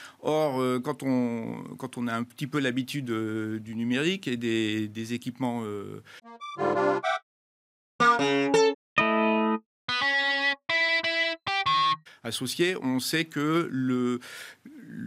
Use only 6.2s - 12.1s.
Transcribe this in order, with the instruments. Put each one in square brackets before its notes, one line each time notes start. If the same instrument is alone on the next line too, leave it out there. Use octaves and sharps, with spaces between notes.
[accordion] A#3
D6
G#2 D3 G3 F4
C3 G3 D4 F4
E5 F#5 G5 D6
[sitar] A#3
C#3
A4
[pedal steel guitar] A3 E4 D#5
[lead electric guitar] B3
C#4
E4
E4
G4
D#3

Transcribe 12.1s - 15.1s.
associés, on sait que